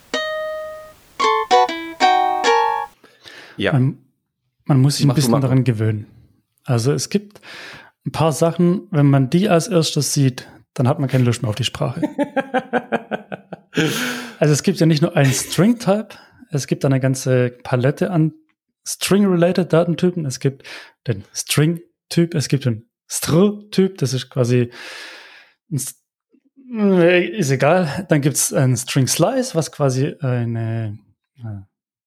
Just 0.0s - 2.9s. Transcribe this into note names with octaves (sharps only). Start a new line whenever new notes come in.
D#5
A4 C6 C#6
F#4 B4 A5
E4
D#4 F#4 G5
A#4 C#5 G#5 A5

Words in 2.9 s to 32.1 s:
Ja. Man, man muss sich ein bisschen daran gewöhnen. Also es gibt ein paar Sachen, wenn man die als erstes sieht, dann hat man keine Lust mehr auf die Sprache. also es gibt ja nicht nur einen String-Type, es gibt eine ganze Palette an String-related Datentypen. Es gibt den String-Typ, es gibt den Str-Typ, das ist quasi ist egal. Dann gibt es ein String Slice, was quasi eine,